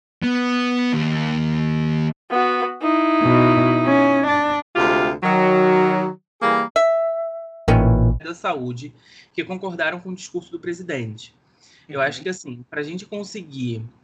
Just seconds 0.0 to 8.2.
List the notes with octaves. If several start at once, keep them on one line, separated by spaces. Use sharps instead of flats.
B3
D#2
B3 F#4
D#4 E4
B2
C#4
D4
D2 C3 G#3 F4 G4
D#3 F#3
E3 G3 A#3 G#4 A#4
E5
A1 A#2 D#3 E3 C#4